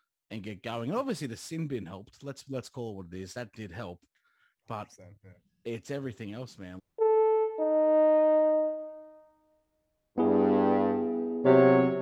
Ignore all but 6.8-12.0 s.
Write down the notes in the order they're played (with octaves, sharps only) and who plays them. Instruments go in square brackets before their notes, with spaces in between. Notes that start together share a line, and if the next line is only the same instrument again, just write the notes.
[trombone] A4
D#4
[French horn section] G2 [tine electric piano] B3 E4 G#4
[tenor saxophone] C3 [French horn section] F#3 C#5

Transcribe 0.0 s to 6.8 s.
and get going. And obviously the sin bin helped. Let's, let's call it what it is. That did help. But it's everything else, man.